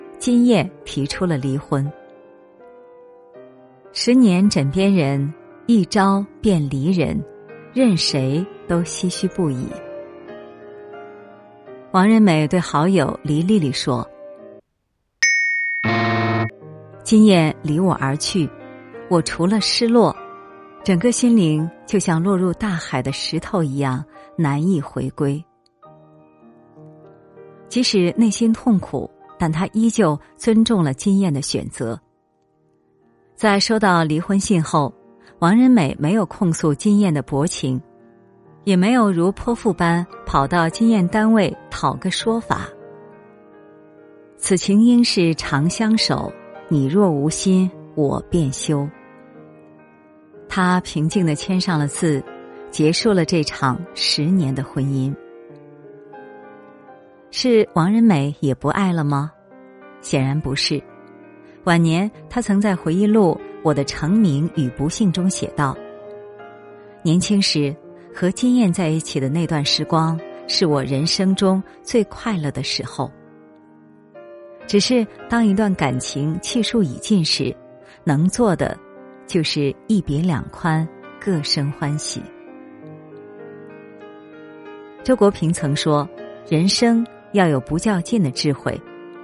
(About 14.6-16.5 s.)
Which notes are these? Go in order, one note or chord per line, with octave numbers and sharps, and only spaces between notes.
A#6 C#7
A2 F4